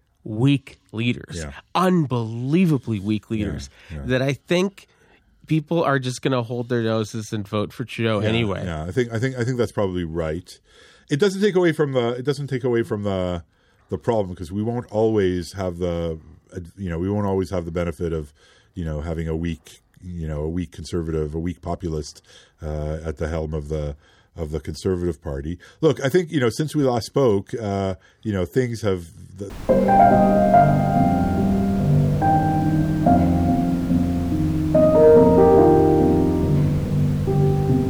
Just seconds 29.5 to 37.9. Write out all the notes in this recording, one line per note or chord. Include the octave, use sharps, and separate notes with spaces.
G3 C5
G5
F5
G3 D#5
G1 F5
F2
G3
G1
D#3 G5
D#3
F2 F5
F2
F2
D#3
F2 D#5
A#4
F2 A#4
G4
D#3 F4
F2
G1
G1
G1 G4
C3